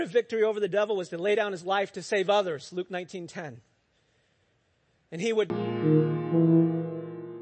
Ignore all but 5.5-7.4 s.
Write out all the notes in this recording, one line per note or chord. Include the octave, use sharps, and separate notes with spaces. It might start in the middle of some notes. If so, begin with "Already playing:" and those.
Already playing: A#2 F3 G#3
D#3
E3